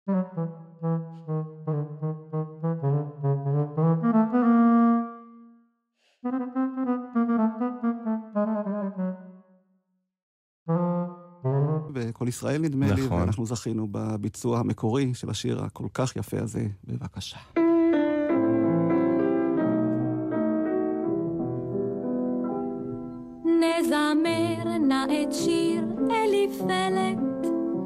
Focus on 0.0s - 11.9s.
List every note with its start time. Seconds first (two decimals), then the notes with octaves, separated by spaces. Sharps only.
0.08 G3
0.14 F#3
0.37 E3
0.82 E3
1.27 D#3
1.67 D#3
1.72 D3
2.02 D#3
2.32 D#3
2.63 E3
2.83 C#3
2.93 D3
3.23 C#3
3.45 C#3
3.53 D3
3.77 D#3
3.83 E3
4.03 A#3
4.13 A3
4.33 B3
4.44 A#3
6.25 B3
6.32 C4
6.39 B3
6.55 C4
6.76 C4
6.85 B3
7.15 A#3
7.28 A#3
7.38 A3
7.60 B3
7.83 A#3
8.06 A3
8.35 G#3
8.46 A3
8.55 G#3
8.66 G3
8.74 G#3
8.83 G3
8.96 F#3
10.68 E3
10.77 F3
11.44 C3
11.52 C#3
11.60 D3
11.67 D#3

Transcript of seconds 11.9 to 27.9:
בכל ישראל נדמה לי, נכון. ואנחנו זכינו בביצוע המקורי של השיר הכל כך יפה הזה. בבקשה. נזמר נא את שיר אליפלת,